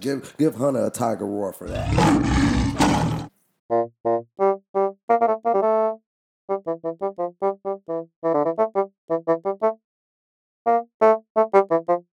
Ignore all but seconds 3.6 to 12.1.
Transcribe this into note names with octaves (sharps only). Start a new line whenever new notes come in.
A#2
A#2
G3
G3
A#3
A#3
A3
A#3
G3
A3
G3
E3
E3
G3
F3
G3
G3
E3
E3
D3
E3
A3
G3
E3
E3
G3
A3
A#3
A3
A3
G3
E3
F3